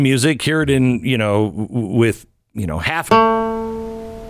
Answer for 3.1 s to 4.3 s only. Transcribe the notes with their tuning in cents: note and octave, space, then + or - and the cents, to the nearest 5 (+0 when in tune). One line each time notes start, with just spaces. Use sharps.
A3 +35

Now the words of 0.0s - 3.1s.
music hear it in you know with you know half